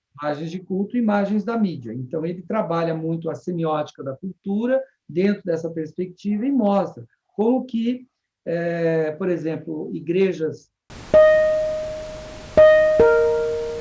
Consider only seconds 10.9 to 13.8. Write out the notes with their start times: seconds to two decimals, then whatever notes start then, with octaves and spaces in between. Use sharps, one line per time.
11.14 D#5
12.58 D#5
13.00 A#4